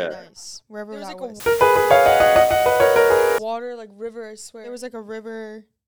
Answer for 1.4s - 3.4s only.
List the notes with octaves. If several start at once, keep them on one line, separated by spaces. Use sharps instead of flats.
A#4
G#4 B4
G#4 B4
C#5 F5
D#5 F#5
D#5 F#5
D#5 F#5
D#5 F#5
B4 D#5
A#4 C#5
A#4 C#5
G#4 B4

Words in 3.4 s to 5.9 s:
a water, like river. I swear. there was like a river.